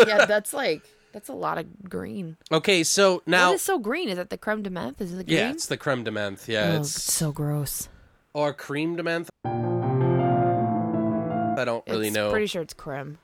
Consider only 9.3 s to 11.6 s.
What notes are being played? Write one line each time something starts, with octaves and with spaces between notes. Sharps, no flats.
A#2 G5
F3
C3 G5
F3
A#2 F5
F3
A2
E3
A2 E5
E3
A2 F5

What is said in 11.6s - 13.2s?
I don't really it's know. Pretty sure it's creme.